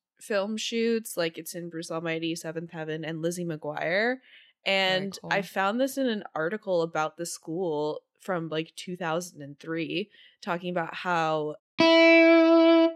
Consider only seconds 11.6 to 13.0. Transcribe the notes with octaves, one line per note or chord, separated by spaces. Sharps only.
E4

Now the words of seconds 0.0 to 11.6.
film shoots. Like it's in Bruce Almighty, Seventh Heaven, and Lizzie McGuire. And cool. I found this in an article about the school from like 2003, talking about how